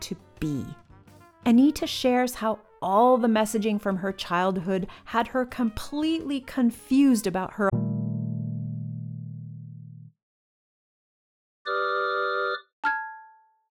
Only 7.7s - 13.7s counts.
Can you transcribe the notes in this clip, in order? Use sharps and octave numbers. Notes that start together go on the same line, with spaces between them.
A#2 D#3 G3 A3
G4 B4 D5 D6 D#6 F6
A5 F6 G#6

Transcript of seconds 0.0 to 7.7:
to be. Anita shares how all the messaging from her childhood had her completely confused about her